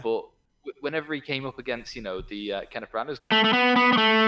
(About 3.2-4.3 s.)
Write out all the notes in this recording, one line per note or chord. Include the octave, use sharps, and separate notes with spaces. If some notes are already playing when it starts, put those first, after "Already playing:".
A3
A3
B3
B3
B3
A3